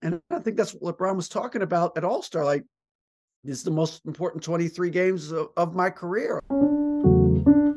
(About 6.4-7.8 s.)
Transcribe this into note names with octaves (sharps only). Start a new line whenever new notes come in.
C#4
D4
E2 C#3 F#3 A3 F#4
D4